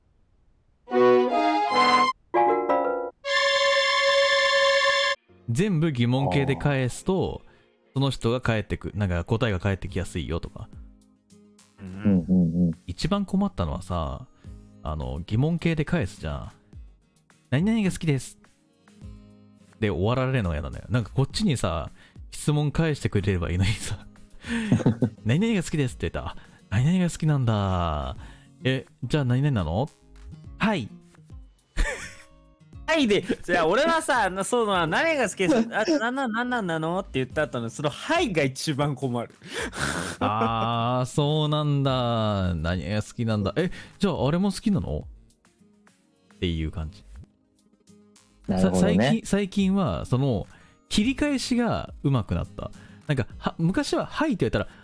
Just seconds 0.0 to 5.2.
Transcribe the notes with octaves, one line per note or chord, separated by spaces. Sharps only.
B3 F#4 B4
D#4 G#4 F5
G#2 D3 B3 C6
F4 F#4 D5 F5 G#5 C#6
D4 F#4 A#4 F#5
C#4 C5 D5 F5 B5 E6
B4
C#5 C6 A6